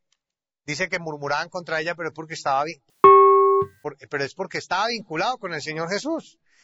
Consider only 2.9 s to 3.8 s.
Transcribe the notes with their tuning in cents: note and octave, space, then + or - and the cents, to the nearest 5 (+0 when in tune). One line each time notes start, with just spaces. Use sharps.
G4 +0 C#6 -20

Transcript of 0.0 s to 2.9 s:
dice que murmuraban contra ella, pero es porque estaba,